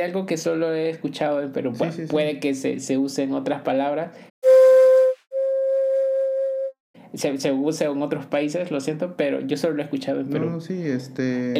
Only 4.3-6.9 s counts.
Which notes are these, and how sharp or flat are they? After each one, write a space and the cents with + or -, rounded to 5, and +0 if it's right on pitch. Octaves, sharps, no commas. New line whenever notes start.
C5 -10
C5 +40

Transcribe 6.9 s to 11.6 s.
se, se use en otros países, lo siento, pero yo solo lo he escuchado en Perú. No, sí, este...